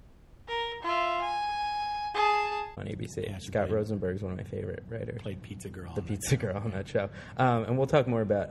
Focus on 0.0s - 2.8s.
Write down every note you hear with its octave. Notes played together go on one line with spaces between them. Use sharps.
A#4
F4 E5
G#5
G#4 A5